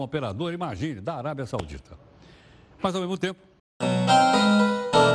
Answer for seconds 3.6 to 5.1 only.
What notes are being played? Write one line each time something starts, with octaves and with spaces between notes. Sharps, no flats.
B2 F#3
C4 D#4 F5 G5 C6
G#3 B4 D#5 F5
B4
B2 E3 A#3 D4 A4 A#4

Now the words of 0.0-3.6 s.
um operador, imagine, da Arábia Saudita. Mas, ao mesmo tempo,